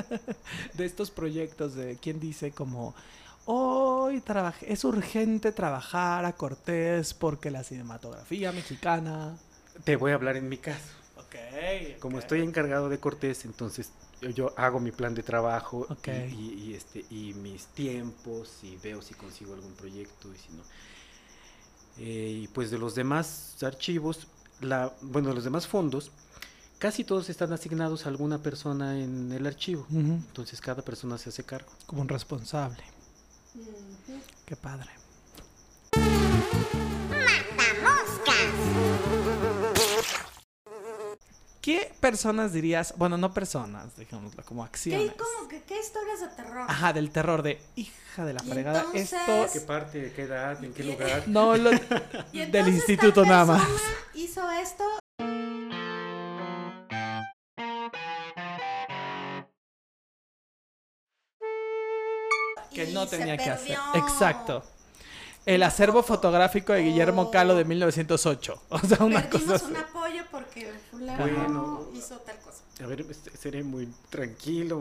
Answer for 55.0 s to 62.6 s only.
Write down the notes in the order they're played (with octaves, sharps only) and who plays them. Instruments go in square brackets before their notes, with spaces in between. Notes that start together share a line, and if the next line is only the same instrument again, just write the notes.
[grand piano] A#3 [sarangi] A4
[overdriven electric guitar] F3 [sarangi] A4
[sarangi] F#3
[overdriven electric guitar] A2 [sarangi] G5
[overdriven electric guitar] A#3
B4 G#5
F3
B4 G5
F#2 C#3
[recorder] A4
[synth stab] D6 C#7